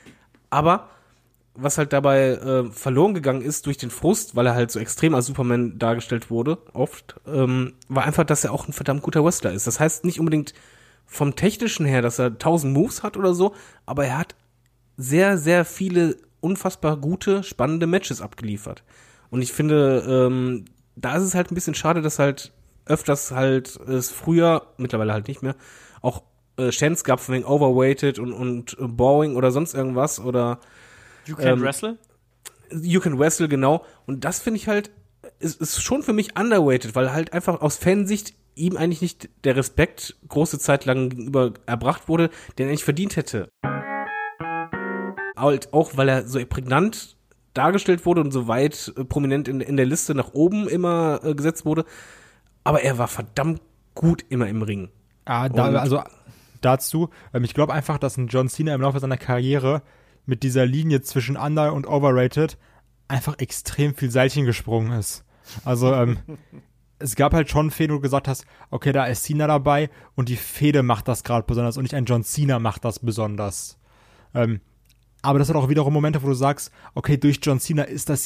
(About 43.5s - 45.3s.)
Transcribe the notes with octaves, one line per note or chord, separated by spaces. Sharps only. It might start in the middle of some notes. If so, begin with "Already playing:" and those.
C#3 G#3 B3 C4
G#3 C#4
A4 G#5
E3 G#5
G3 C4 F4 F#4 A#4
G4 A5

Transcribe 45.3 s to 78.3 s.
Halt auch, weil er so prägnant dargestellt wurde und so weit äh, prominent in, in der Liste nach oben immer äh, gesetzt wurde. Aber er war verdammt gut immer im Ring. Ah, da, Und- also dazu, ähm, ich glaube einfach, dass ein John Cena im Laufe seiner Karriere mit dieser Linie zwischen under und overrated einfach extrem viel Seilchen gesprungen ist. Also ähm, es gab halt schon Fäden, wo du gesagt hast, okay, da ist Cena dabei und die Fehde macht das gerade besonders und nicht ein John Cena macht das besonders. Ähm, aber das hat auch wiederum Momente, wo du sagst, okay, durch John Cena ist das